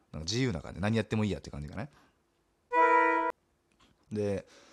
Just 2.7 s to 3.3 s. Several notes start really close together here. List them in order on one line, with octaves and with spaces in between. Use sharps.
B4 E4 A#4